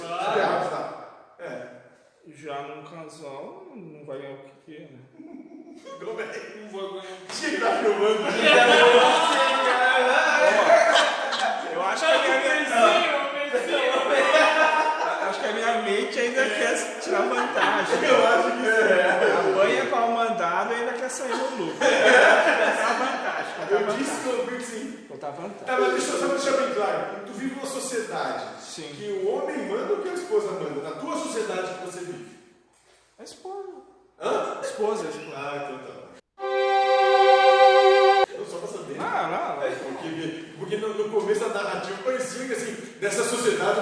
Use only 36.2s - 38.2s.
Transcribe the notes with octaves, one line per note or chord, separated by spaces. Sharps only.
G4 C5 G5